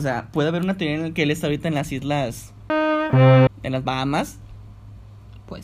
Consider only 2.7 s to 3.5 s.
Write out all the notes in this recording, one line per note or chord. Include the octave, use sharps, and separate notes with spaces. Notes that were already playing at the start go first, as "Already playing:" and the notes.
Already playing: D#4
C3 C4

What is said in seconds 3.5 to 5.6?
en las Bahamas. Puede